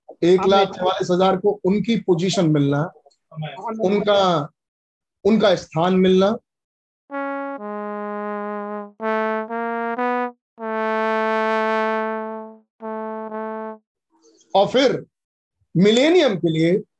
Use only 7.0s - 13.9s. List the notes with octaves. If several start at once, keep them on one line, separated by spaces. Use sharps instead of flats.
C#4
G#3
A3
A#3
B3
A3
A3
A3